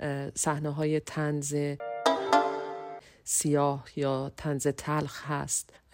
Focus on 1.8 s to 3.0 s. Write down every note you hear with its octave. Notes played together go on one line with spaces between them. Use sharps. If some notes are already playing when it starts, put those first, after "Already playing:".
Already playing: A#4 D5 F5
C#4 E4
G4
A4
D4 F4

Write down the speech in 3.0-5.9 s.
سیاه یا تنز تلخ هست.